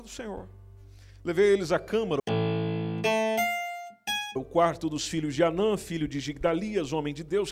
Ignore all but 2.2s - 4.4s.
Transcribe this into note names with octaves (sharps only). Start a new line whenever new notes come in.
A1
A3
F5
G#5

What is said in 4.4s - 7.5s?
o quarto dos filhos de Anã, filho de Gigdalias, homem de Deus,